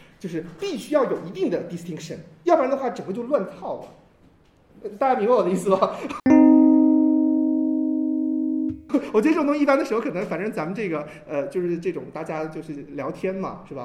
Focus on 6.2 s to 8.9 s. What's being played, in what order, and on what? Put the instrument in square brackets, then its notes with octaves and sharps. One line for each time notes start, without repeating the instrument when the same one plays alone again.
[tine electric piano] C4 D#4